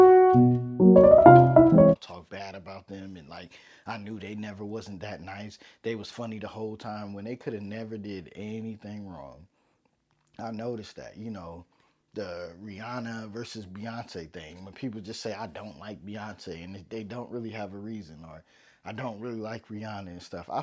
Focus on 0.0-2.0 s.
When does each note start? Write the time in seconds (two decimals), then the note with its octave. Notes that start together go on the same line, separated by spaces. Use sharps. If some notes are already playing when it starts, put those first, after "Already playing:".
Already playing: F#4 F#5
0.34 B2
0.80 F#3 A#3
0.96 C#5
1.03 D5
1.11 D#5
1.18 E5
1.26 C3 F4 F5
1.56 E4 E5
1.72 E3 G#3 C4
1.78 C#5